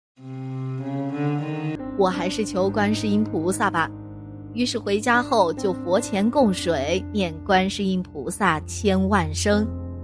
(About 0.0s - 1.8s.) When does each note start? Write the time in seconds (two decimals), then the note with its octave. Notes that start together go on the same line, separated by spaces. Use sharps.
0.21 C3
0.82 C#3
1.13 D3
1.44 D#3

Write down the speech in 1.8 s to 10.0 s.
我还是求观世音菩萨吧。于是回家后就佛前供水，念观世音菩萨千万声，